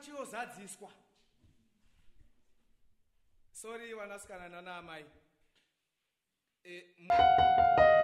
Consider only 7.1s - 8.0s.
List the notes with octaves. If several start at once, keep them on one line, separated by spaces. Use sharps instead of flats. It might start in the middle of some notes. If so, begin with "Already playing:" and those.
Already playing: F5
F#5
F#5
F5
D#5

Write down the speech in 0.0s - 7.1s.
chiyozadziswa sorry vanasikana nanaamai e,